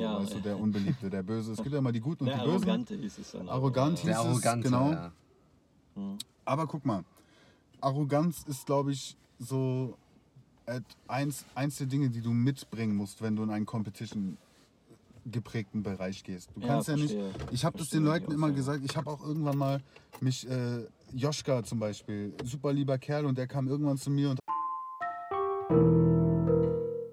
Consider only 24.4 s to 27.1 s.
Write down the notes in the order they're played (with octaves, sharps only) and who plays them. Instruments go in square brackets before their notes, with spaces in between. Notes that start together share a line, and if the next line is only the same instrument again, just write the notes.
[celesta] A5 C6
F5 E6 A#6
[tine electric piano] G4 C#6
[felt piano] E1 A3 [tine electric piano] E3 E4 [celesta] D#4 A#4
[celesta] A#4 B4